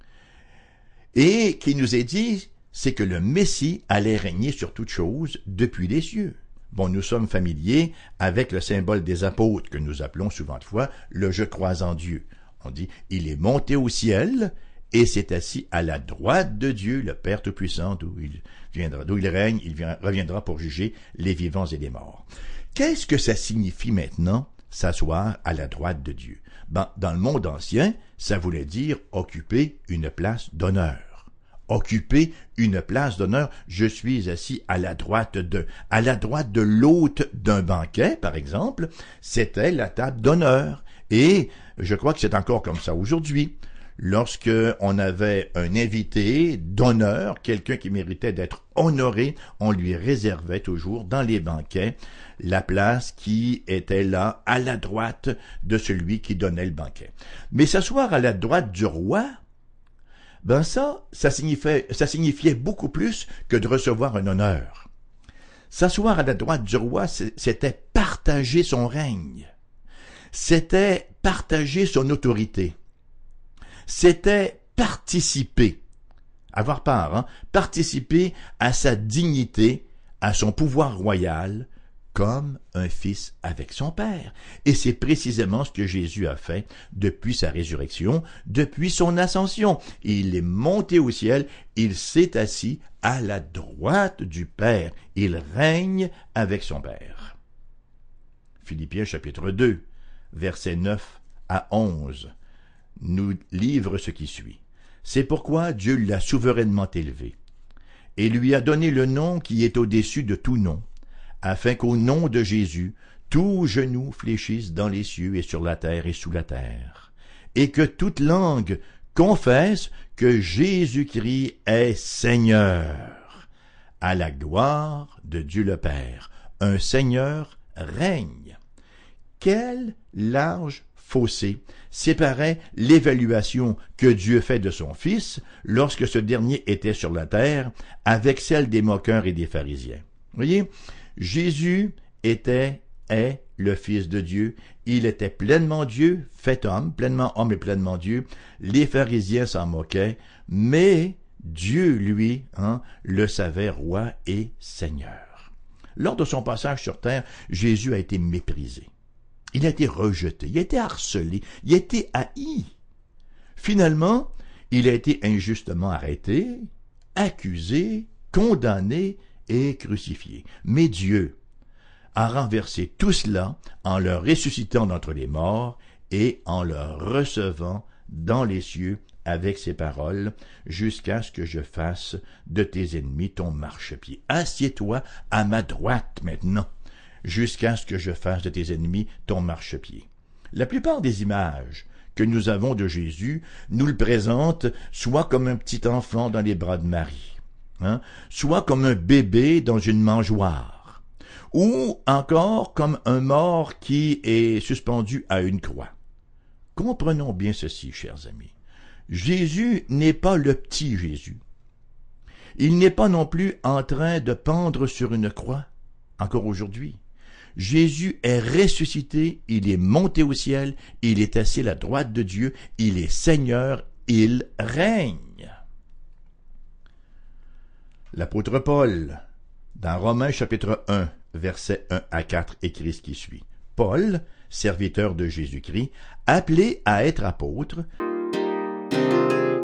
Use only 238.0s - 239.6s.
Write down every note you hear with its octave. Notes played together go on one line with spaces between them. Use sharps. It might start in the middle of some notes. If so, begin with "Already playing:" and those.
Already playing: G3 A#3 D#4 F4
G3 A#3 D#4
C3 D#3 G3 D4 D#4
F4
G#4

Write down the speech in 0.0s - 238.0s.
Et qui nous est dit, c'est que le Messie allait régner sur toutes choses depuis les cieux. Bon, nous sommes familiers avec le symbole des apôtres que nous appelons souvent de fois le je crois en Dieu. On dit, il est monté au ciel et s'est assis à la droite de Dieu, le Père Tout-Puissant, d'où il viendra, d'où il règne, il reviendra pour juger les vivants et les morts. Qu'est-ce que ça signifie maintenant, s'asseoir à la droite de Dieu? Ben, dans le monde ancien, ça voulait dire occuper une place d'honneur occuper une place d'honneur. Je suis assis à la droite de, à la droite de l'hôte d'un banquet, par exemple. C'était la table d'honneur. Et je crois que c'est encore comme ça aujourd'hui. Lorsque on avait un invité d'honneur, quelqu'un qui méritait d'être honoré, on lui réservait toujours dans les banquets la place qui était là à la droite de celui qui donnait le banquet. Mais s'asseoir à la droite du roi, ben ça, ça signifiait, beaucoup plus que de recevoir un honneur. S'asseoir à la droite du roi, c'était partager son règne. C'était partager son autorité. C'était participer, avoir part, hein, participer à sa dignité, à son pouvoir royal, comme un fils avec son Père. Et c'est précisément ce que Jésus a fait depuis sa résurrection, depuis son ascension. Il est monté au ciel, il s'est assis à la droite du Père, il règne avec son Père. Philippiens chapitre 2, versets 9 à 11 nous livre ce qui suit. C'est pourquoi Dieu l'a souverainement élevé et lui a donné le nom qui est au-dessus de tout nom afin qu'au nom de Jésus, tout genou fléchisse dans les cieux et sur la terre et sous la terre, et que toute langue confesse que Jésus-Christ est Seigneur, à la gloire de Dieu le Père. Un Seigneur règne. Quel large fossé séparait l'évaluation que Dieu fait de son Fils lorsque ce dernier était sur la terre avec celle des moqueurs et des pharisiens. Voyez, Jésus était, est le Fils de Dieu. Il était pleinement Dieu, fait homme, pleinement homme et pleinement Dieu. Les pharisiens s'en moquaient, mais Dieu, lui, hein, le savait roi et seigneur. Lors de son passage sur terre, Jésus a été méprisé. Il a été rejeté, il a été harcelé, il a été haï. Finalement, il a été injustement arrêté, accusé, condamné et crucifié. Mais Dieu a renversé tout cela en le ressuscitant d'entre les morts et en le recevant dans les cieux avec ses paroles, jusqu'à ce que je fasse de tes ennemis ton marchepied. Assieds-toi à ma droite maintenant, jusqu'à ce que je fasse de tes ennemis ton marchepied. La plupart des images que nous avons de Jésus nous le présentent soit comme un petit enfant dans les bras de Marie, hein, soit comme un bébé dans une mangeoire, ou encore comme un mort qui est suspendu à une croix. Comprenons bien ceci, chers amis. Jésus n'est pas le petit Jésus. Il n'est pas non plus en train de pendre sur une croix, encore aujourd'hui. Jésus est ressuscité, il est monté au ciel, il est assis à la droite de Dieu, il est Seigneur, il règne. L'apôtre Paul Dans Romains chapitre 1, versets 1 à 4, écrit ce qui suit. Paul, serviteur de Jésus-Christ, appelé à être apôtre,